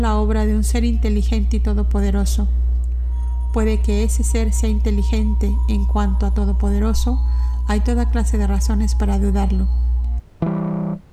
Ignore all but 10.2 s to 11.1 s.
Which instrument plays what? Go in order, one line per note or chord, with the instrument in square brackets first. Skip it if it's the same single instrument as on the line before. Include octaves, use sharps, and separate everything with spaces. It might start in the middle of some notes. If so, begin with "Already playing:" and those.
[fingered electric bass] E3 G3